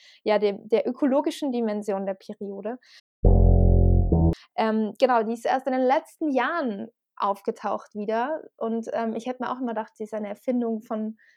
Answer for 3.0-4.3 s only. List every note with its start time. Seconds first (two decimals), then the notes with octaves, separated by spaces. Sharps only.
3.24 F1
4.12 E2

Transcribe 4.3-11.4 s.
Ähm, genau, die ist erst in den letzten Jahren aufgetaucht wieder. Und ähm, ich hätte mir auch immer gedacht, sie ist eine Erfindung von